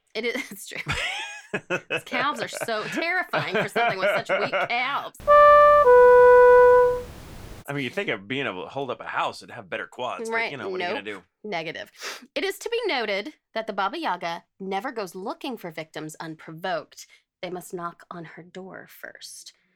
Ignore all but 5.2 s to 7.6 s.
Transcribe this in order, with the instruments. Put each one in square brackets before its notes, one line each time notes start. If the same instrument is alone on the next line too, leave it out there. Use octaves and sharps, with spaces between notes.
[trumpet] D5
B4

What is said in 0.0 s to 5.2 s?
It is it's true. These calves are so terrifying for something with such weak calves.